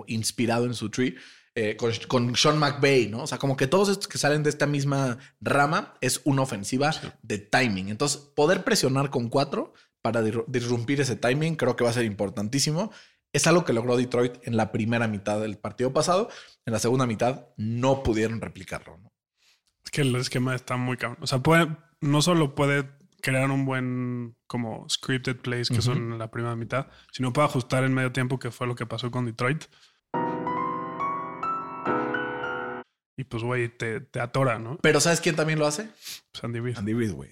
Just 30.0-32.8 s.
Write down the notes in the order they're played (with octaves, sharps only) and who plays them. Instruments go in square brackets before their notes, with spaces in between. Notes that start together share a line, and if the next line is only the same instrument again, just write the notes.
[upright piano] F2 C3 D#3 F#3 B3 [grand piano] A#5
[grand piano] B5
C6
C#6
E6
[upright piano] C#2 B2 G#3 B3 D#4 [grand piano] E6
[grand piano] F#6
F6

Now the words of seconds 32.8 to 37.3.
Y pues, güey, te, te, atora, ¿no? Pero ¿sabes quién también lo hace? Pues Andy Reid. Andy Reid, güey.